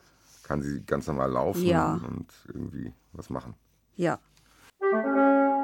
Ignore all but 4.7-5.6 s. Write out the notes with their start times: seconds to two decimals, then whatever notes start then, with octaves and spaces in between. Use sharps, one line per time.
4.82 G4
4.93 A3
5.04 C#4
5.15 C#4